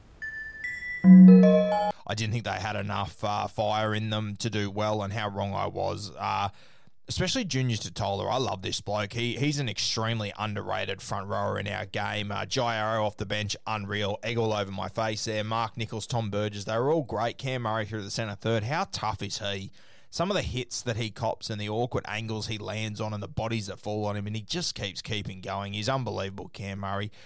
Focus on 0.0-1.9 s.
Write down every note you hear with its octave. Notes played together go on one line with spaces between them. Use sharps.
A6
B6
F#3
A#4
D#5
G#5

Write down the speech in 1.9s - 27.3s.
I didn't think they had enough uh, fire in them to do well, and how wrong I was. Uh, especially Junior Tatola. I love this bloke. He he's an extremely underrated front rower in our game. Uh, Jai Arrow off the bench, unreal. Egg all over my face there. Mark Nicholls, Tom Burgess, they were all great. Cam Murray through the centre third. How tough is he? Some of the hits that he cops and the awkward angles he lands on and the bodies that fall on him, and he just keeps keeping going. He's unbelievable, Cam Murray.